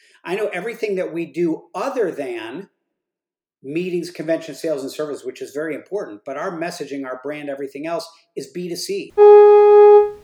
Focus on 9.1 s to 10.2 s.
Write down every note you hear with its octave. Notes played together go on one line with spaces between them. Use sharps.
G#4